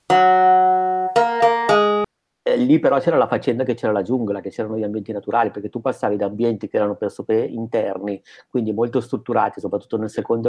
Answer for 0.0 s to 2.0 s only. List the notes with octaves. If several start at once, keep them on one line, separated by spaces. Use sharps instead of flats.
F#3
A#3
A#3
G#3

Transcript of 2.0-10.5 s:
eh, lì però c'era la faccenda che c'era la giungla, che c'erano gli ambienti naturali, perché tu passavi da ambienti che erano pressoché interni, quindi molto strutturati, soprattutto nel secondo